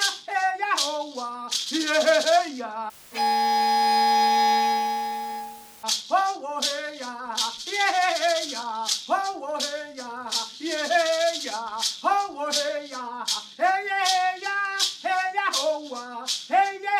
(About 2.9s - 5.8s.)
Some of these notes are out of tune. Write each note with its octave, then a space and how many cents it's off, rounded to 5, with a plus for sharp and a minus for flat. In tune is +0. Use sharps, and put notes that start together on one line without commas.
A3 +45 G#5 +0